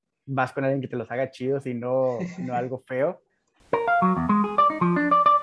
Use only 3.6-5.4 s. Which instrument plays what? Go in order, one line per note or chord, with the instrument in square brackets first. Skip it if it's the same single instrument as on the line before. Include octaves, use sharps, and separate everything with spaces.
[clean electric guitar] A#4
F5
F#3
E2
G#3
G#4
D5
D#4
F3
D4
D5
D5